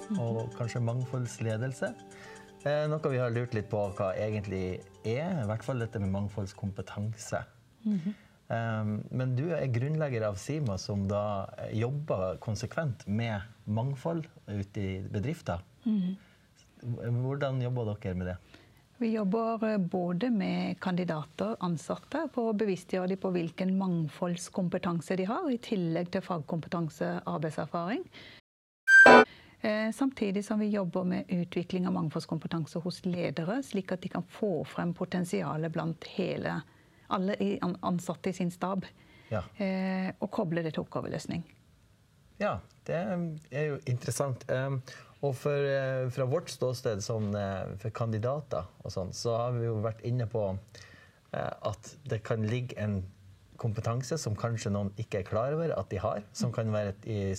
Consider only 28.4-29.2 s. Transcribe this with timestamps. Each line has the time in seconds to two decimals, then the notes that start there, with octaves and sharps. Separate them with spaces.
28.88 G6
29.06 B3 F#4 A4 C5 G5 A5 B5